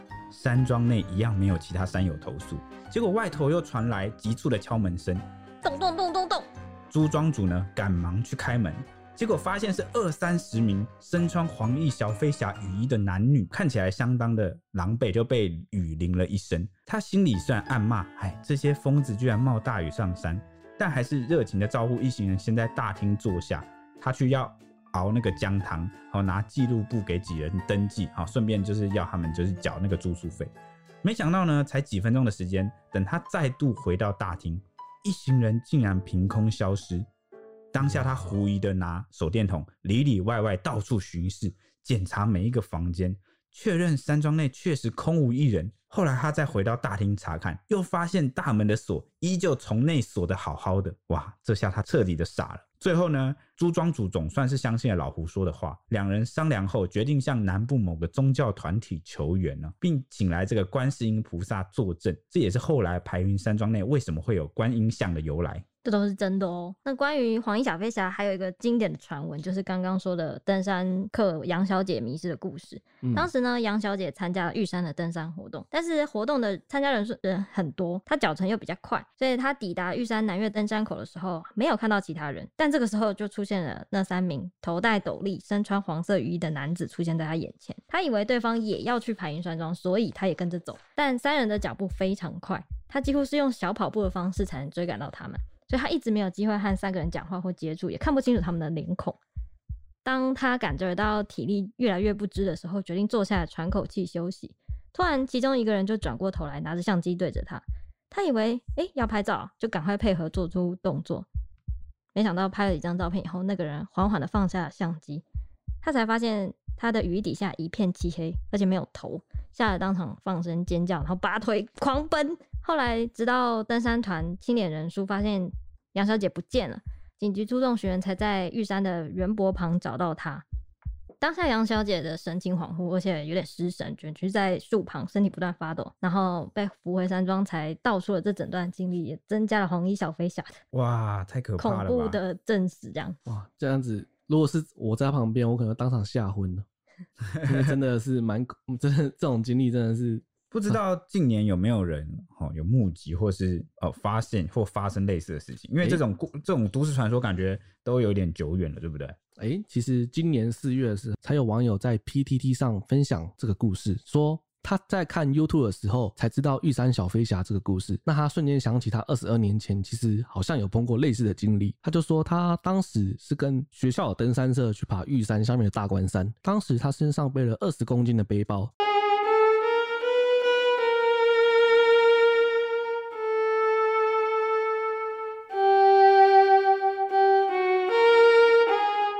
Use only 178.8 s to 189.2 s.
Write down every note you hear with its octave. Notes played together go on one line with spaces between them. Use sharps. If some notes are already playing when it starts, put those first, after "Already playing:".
Already playing: G#4
A4
A#4
B4
B4
A#4
A4
G4
G4
F#4
A#4
G#4